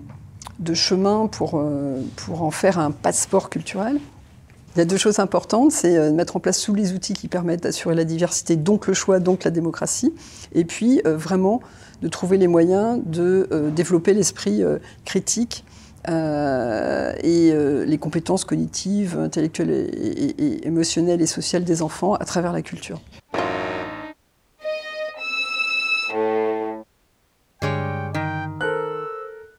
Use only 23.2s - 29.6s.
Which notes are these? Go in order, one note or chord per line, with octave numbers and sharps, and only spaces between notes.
A1 F#2 E3 D4 D#4 F4
D#5
E6
A2
G2 D3 G3 G#3 C#5 G5
D#3 G5
A4 A#4 C5 E6 F#6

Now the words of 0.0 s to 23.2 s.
de, chemin pour, pour en faire un passeport culturel. Il y a deux choses importantes, c'est de mettre en place tous les outils qui permettent d'assurer la diversité, donc le choix, donc la démocratie, et puis vraiment de trouver les moyens de développer l'esprit critique et les compétences cognitives, intellectuelles et, émotionnelles et sociales des enfants à travers la culture.